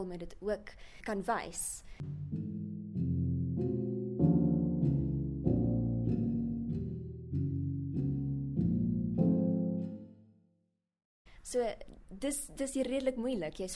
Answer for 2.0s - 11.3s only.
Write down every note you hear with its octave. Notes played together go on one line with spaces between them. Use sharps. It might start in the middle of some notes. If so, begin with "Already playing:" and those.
Already playing: G1 F#2 C#3
G#2 E3 A3
F2 C3 E3
B2 G#3 C4 F4
D#2 D3 F3 A#3 C#4
C#2 C#3 E3
A#1 A#2 F#3 A3 C4
A1 G2 D3 F#3 A#3
E2 B2 G3
F#1 F#2 C#3 E3
C#2 C#3 F#3 B3
A#1 G#2 F3 A#3
G#2 F3 A3 C4